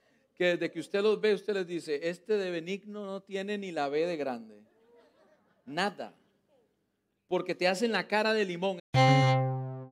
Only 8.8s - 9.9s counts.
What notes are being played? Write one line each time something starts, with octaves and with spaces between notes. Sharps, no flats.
C3 C4
C#3
C3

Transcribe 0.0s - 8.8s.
que desde que usted los ve, usted les dice, este de benigno no tiene ni la B de grande. Nada. Porque te hacen la cara de limón.